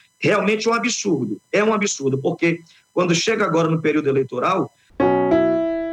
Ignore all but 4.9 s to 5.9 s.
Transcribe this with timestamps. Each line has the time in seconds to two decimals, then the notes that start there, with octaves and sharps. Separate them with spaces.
5.00 B2 F#3 C#4
5.31 E4